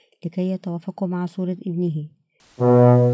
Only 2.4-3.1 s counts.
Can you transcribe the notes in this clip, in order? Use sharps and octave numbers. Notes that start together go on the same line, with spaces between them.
B2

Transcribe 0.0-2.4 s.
لكي يتوافقوا مع صورة ابنه.